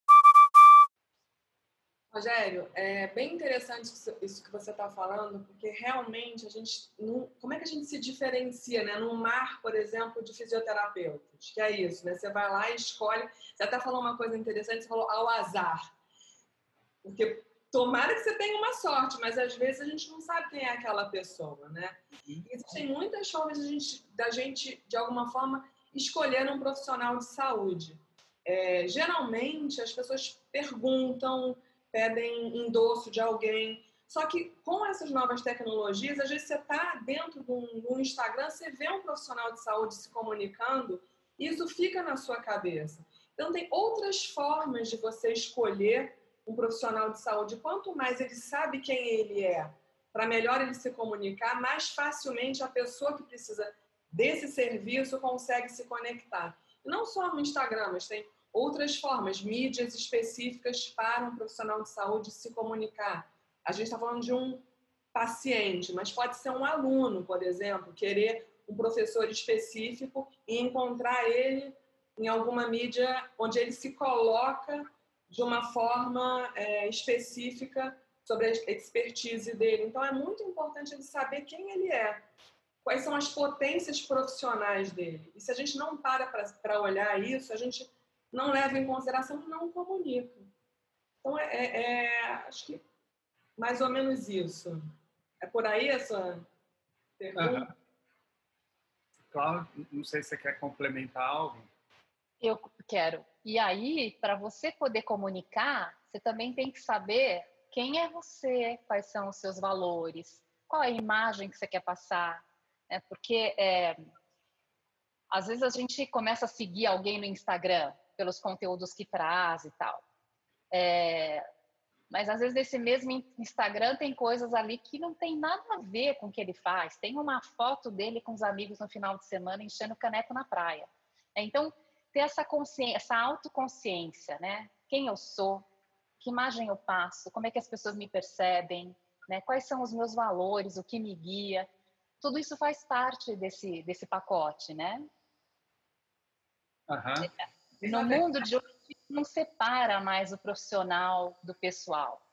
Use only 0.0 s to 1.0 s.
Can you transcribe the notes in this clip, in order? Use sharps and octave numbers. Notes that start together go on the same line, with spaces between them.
D6
D6
D6
D6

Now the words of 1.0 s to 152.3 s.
Rogério, é bem interessante isso que você está falando, porque realmente a gente, como é que a gente se diferencia, né? Num mar, por exemplo, de fisioterapeutas, que é isso, né? Você vai lá e escolhe. Você até falou uma coisa interessante, você falou ao azar, porque Tomara que você tenha uma sorte, mas às vezes a gente não sabe quem é aquela pessoa, né? Uhum. existem muitas formas de gente, da gente, de alguma forma, escolher um profissional de saúde. É, geralmente, as pessoas perguntam, pedem endosso de alguém. Só que com essas novas tecnologias, às vezes você está dentro do Instagram, você vê um profissional de saúde se comunicando, e isso fica na sua cabeça. Então, tem outras formas de você escolher um profissional de saúde, quanto mais ele sabe quem ele é, para melhor ele se comunicar, mais facilmente a pessoa que precisa desse serviço consegue se conectar. não só no Instagram, mas tem outras formas, mídias específicas para um profissional de saúde se comunicar. A gente está falando de um paciente, mas pode ser um aluno, por exemplo, querer um professor específico e encontrar ele em alguma mídia onde ele se coloca de uma forma é, específica sobre a expertise dele. Então, é muito importante ele saber quem ele é, quais são as potências profissionais dele. E se a gente não para para olhar isso, a gente não leva em consideração e não comunica. Então, é, é, é, acho que mais ou menos isso. É por aí essa pergunta? Claro, não sei se você quer complementar algo. Eu quero. E aí, para você poder comunicar, você também tem que saber quem é você, quais são os seus valores, qual é a imagem que você quer passar. Né? Porque é, às vezes a gente começa a seguir alguém no Instagram pelos conteúdos que traz e tal. É, mas às vezes nesse mesmo Instagram tem coisas ali que não tem nada a ver com o que ele faz. Tem uma foto dele com os amigos no final de semana enchendo caneco na praia. Então, ter essa consciência, essa autoconsciência, né? Quem eu sou, que imagem eu passo, como é que as pessoas me percebem, né? Quais são os meus valores, o que me guia. Tudo isso faz parte desse, desse pacote, né? Uhum. No mundo de hoje, não separa mais o profissional do pessoal.